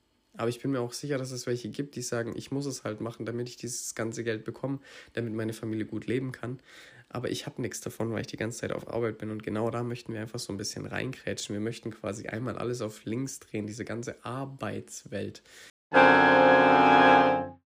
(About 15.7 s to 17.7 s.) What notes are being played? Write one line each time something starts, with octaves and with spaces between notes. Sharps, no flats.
F#2 D3 F3 C4 G#5